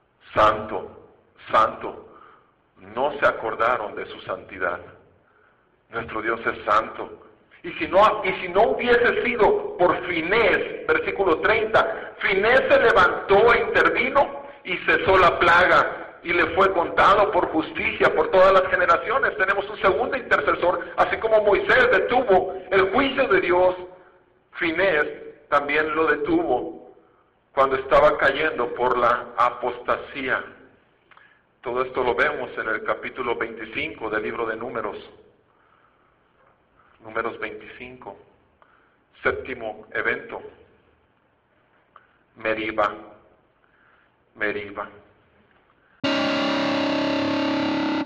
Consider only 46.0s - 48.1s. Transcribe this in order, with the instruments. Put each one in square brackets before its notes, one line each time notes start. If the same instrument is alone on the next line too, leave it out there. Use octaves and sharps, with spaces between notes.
[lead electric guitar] C#4 D#4